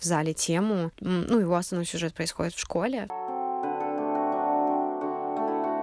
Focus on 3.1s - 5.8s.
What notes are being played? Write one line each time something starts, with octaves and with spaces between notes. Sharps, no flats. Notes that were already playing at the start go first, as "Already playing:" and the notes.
Already playing: F#3 A4
C4
D3 B4
A4
A3 G4
F#4
F#3 D4
C4
D3 F#4
A3
E4
F#4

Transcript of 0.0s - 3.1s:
зале, тему. Ну, его основной сюжет происходит в школе.